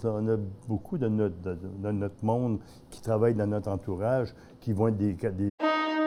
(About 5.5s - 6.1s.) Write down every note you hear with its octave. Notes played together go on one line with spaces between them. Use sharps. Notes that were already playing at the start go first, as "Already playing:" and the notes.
D#4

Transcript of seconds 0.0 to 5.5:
On a beaucoup de notre, de notre monde qui travaille dans notre entourage qui vont être des,